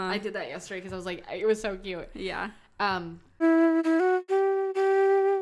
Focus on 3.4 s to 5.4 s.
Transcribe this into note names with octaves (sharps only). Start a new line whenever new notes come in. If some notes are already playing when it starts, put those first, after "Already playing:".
Already playing: E4
E4
F#4
G4
G4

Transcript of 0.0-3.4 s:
I did that yesterday because I was like, it was so cute. Yeah. Um,